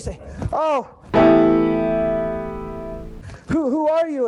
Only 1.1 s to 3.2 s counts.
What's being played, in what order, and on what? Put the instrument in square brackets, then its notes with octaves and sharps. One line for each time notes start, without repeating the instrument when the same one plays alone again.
[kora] E3 A3 [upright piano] B3 E4 G4